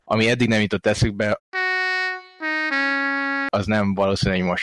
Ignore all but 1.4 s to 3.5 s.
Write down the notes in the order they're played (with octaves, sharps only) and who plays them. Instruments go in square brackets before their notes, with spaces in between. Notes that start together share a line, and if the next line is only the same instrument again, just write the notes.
[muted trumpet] F#4
D#4
C#4